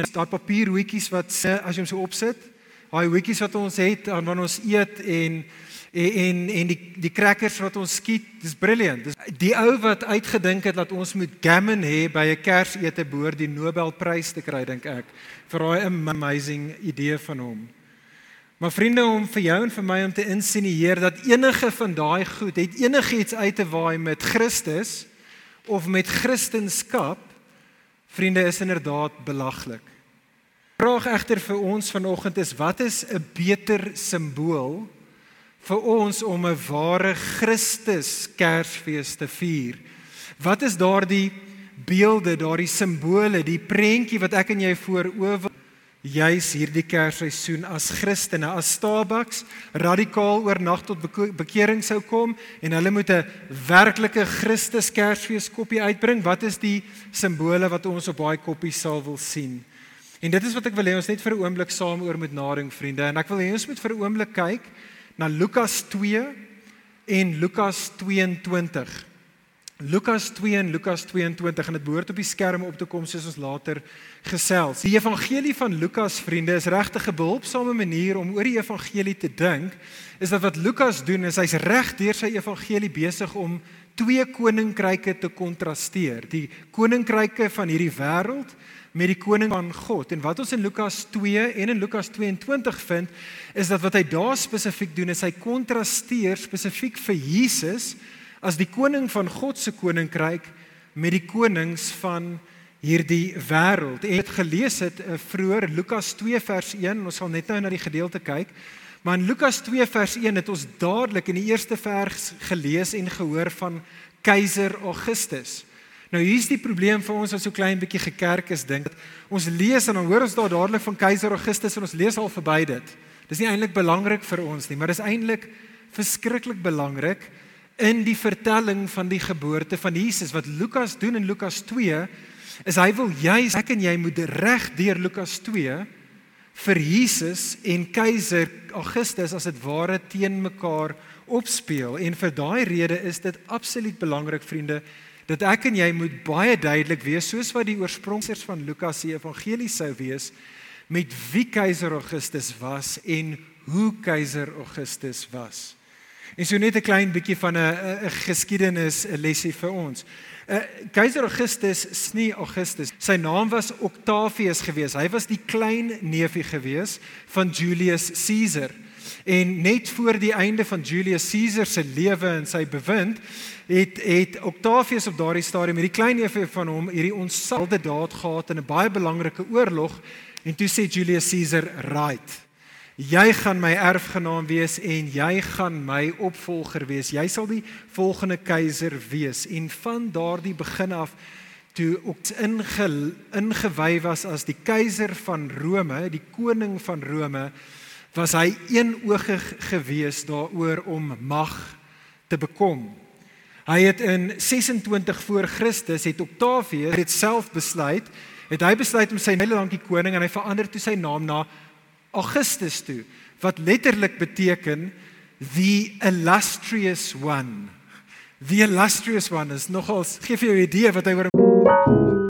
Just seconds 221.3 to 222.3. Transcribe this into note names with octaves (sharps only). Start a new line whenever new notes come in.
F#3 G3 A#3
C#5 A5 A#5 D#6 F#6
C#2 A2
G3